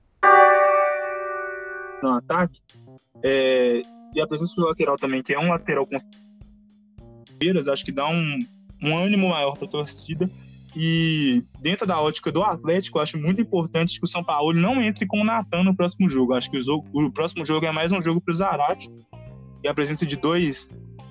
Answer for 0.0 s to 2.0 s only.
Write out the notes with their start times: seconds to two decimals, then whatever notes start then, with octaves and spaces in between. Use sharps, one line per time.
0.23 F#4 G4 D5